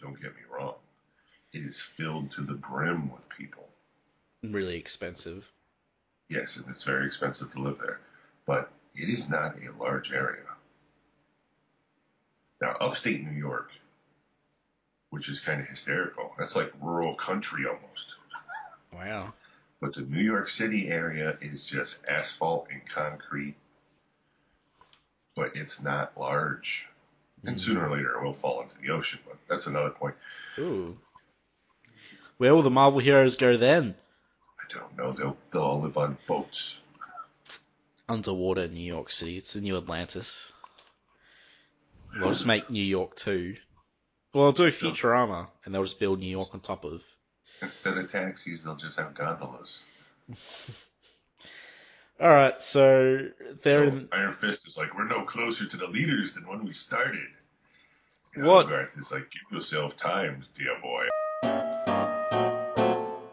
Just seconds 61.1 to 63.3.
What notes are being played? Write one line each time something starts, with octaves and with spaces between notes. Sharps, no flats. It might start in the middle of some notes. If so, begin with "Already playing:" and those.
Already playing: D#5
G2 E3 G3 A#3 C#4 E5
G2 E3 G3 A#3 C#4 D#5
A#2 F#3 A3 C4
A#2 F#3 A3 C4 A4